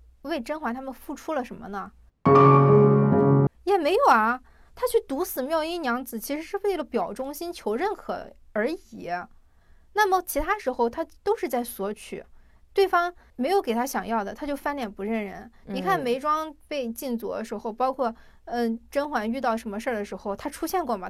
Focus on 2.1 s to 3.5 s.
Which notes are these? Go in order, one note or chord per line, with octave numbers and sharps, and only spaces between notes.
C#3 C#6
D6
C#6
G#3
C#3